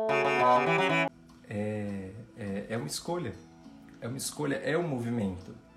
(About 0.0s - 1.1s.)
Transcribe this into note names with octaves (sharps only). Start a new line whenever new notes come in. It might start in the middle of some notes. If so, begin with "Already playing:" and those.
Already playing: A3
C#3 F#4
C#3
B3
B2
C#3 G4
E3
F#3 C#4
E3